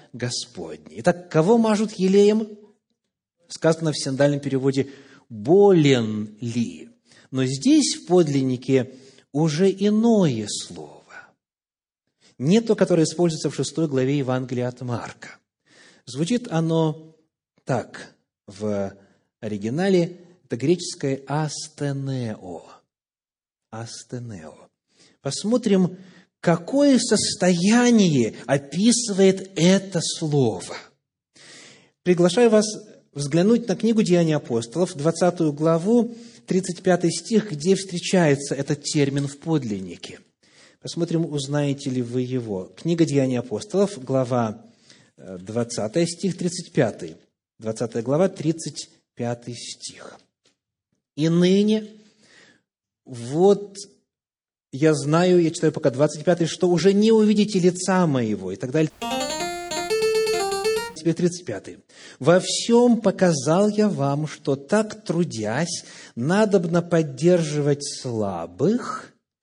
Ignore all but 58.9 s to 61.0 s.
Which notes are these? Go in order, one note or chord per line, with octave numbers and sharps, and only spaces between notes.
A#3
C4
D4
D#4
F4
D#4
F4
A4
A4
A4
A4
F4
G4
G4
A4
A#4